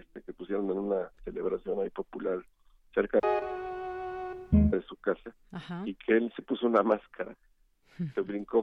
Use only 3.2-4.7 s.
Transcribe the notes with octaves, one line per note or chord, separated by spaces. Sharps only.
F#4 G#4 D#5
F#4
D#2 G#3